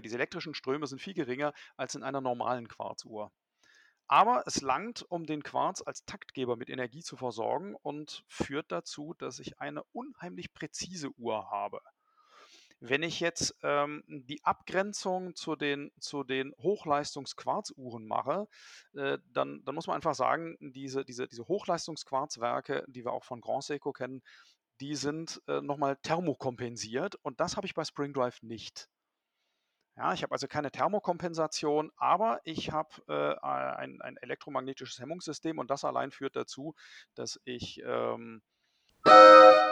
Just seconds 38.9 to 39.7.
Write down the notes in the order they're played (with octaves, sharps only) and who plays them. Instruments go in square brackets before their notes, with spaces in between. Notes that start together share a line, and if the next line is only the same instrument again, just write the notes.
[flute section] D#4 C5 E6 [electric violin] D#5 F#5